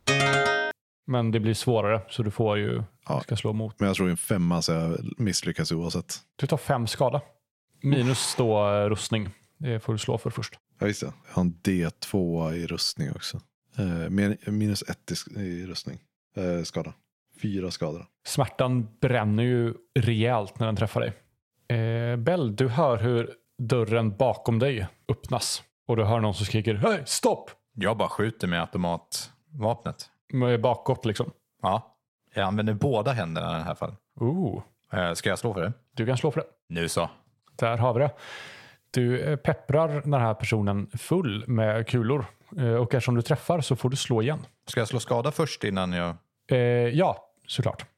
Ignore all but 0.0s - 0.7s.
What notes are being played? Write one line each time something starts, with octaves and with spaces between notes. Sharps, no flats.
C#3 D#5
F5
D#4
F5
D#4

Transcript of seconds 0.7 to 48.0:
men det blir svårare så du får ju, Ja. ska slå mot. Men jag tror en femma så jag misslyckas oavsett. Du tar fem skada. Minus då eh, rustning. Det får du slå för först. Ja, just det. Jag har en D2 i rustning också. Eh, minus ett i, sk- i rustning. Eh, skada. Fyra skador. Smärtan bränner ju rejält när den träffar dig. Eh, Bell, du hör hur dörren bakom dig öppnas. Och du hör någon som skriker Hej, stopp! Jag bara skjuter med automatvapnet. Med Bakåt liksom. Ja, jag använder båda händerna i det här fallet. Ooh, Eh, Ska jag slå för det? du kan slå för det. Nu så. Där har vi det. Du eh, pepprar den här personen full med kulor. Eh, Och eftersom du träffar så får du slå igen. Ska jag slå skada först innan jag... Eh, ja, såklart.